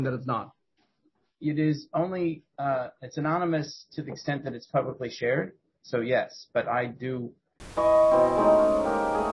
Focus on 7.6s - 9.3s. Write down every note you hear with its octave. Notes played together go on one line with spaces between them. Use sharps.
E3 D#5 C#6
B2 E3 C4
G#3 A3 D#4 C#5
C#4
A#3 G4 A#4
A3 G#4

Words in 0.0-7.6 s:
that it's not? It's only, uh, it's anonymous to the extent that it's publicly shared. So yes. But I do